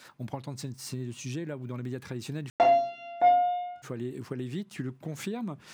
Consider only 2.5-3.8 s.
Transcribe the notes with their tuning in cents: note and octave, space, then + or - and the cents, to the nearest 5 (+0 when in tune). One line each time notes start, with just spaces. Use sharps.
F5 -25
F5 +35